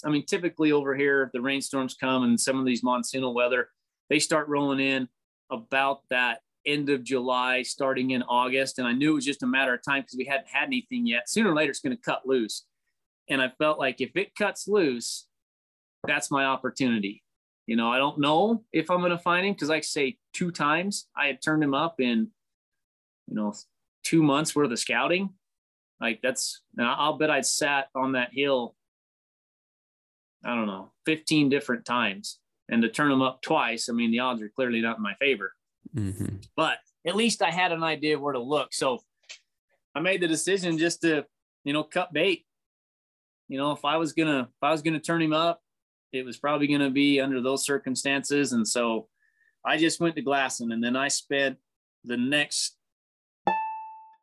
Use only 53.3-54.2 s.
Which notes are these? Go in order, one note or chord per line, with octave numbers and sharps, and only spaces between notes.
A5